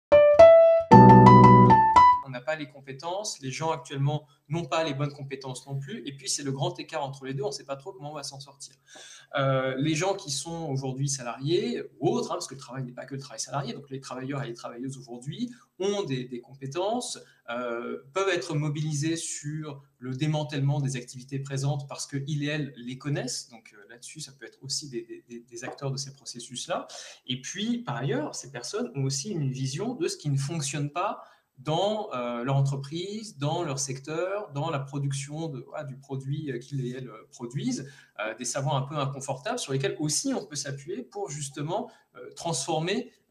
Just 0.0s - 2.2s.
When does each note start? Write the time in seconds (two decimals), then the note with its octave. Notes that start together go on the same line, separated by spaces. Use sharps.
0.12 D5
0.39 E5
0.91 B1 B2 G3 B3 A5
1.09 A5
1.26 B5
1.44 B5
1.70 A5
1.96 B5